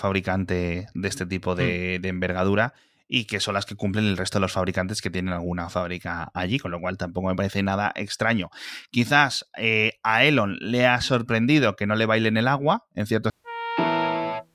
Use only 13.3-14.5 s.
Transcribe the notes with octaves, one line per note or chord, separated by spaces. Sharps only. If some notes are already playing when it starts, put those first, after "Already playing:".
A#4
E3 B3 C#5 E5 A5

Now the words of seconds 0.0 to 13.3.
fabricante de este tipo de, mm. envergadura y que son las que cumplen el resto de los fabricantes que tienen alguna fábrica allí, con lo cual tampoco me parece nada extraño. Quizás eh, a Elon le ha sorprendido que no le bailen el agua, en cierto